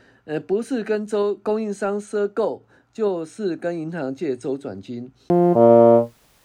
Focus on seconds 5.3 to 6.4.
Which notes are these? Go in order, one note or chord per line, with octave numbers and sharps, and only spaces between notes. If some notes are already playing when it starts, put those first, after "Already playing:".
Already playing: F3
A#2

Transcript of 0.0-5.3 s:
呃，不是跟周供应商赊购，就是跟银行借周转金。